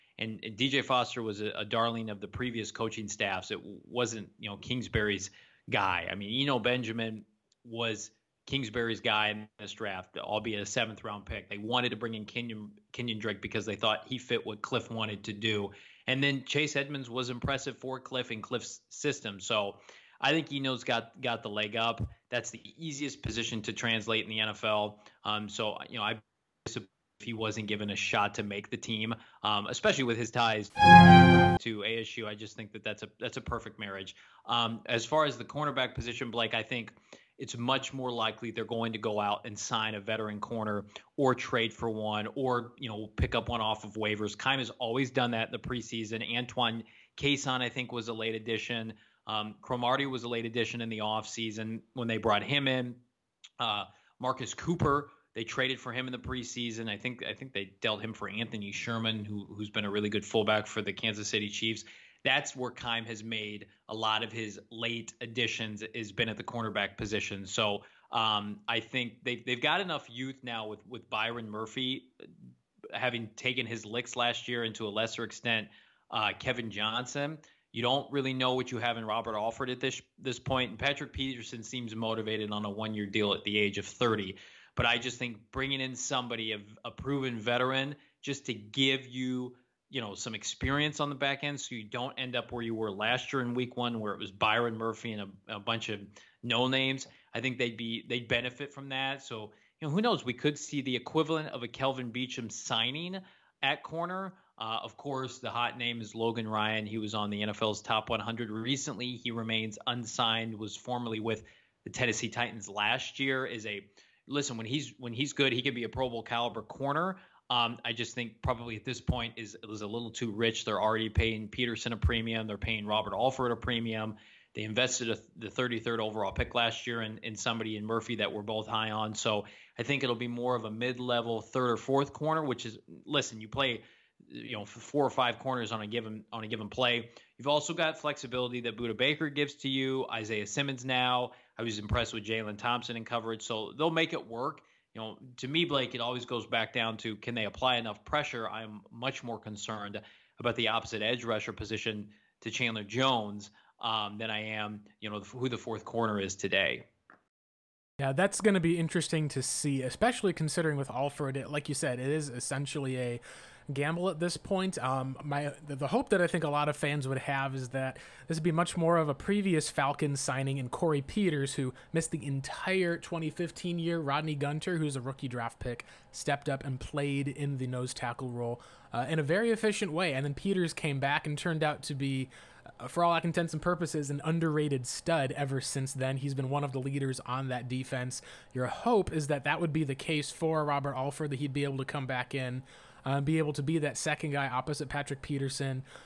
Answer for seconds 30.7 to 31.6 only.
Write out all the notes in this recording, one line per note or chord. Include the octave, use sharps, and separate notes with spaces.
G1 F2 C3 F3 G#5
G5